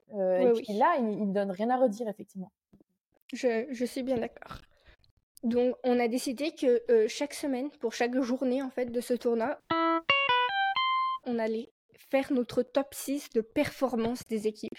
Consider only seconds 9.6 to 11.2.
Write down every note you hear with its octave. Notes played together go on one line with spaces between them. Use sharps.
E4
C#5
B4
G5
C6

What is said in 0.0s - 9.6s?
et puis là, il, ne donne rien à redire, effectivement. Je, je suis bien d'accord. Donc, on a décidé que chaque semaine, pour chaque journée en fait de ce tournoi,